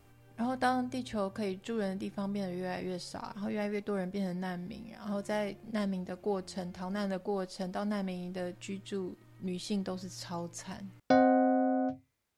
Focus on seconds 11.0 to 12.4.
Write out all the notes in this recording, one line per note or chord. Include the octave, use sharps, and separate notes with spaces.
C4 C5 D#5 F#5